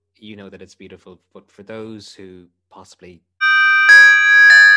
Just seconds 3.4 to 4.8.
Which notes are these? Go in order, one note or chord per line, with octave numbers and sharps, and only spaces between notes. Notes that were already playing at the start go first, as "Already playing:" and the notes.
Already playing: D#6 G6 D7
G#6
A6